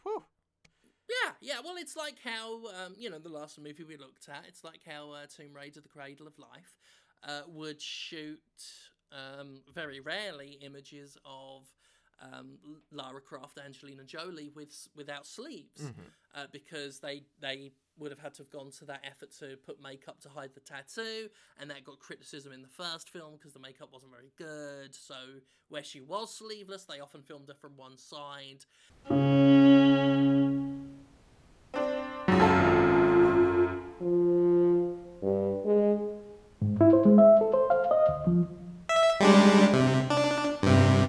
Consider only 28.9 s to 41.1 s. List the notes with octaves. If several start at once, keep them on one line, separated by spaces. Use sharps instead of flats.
C#3 C#4
C4 D4
C#2 G#2 F#3
F#2 A4 F5
G#1 F4
F3
G2
G#3
G#2
E4
C5
G#3
E5
A4
C5
F5
D#5
D2
F3
E5
G3 G#3 D4
C3
D4
G2 C3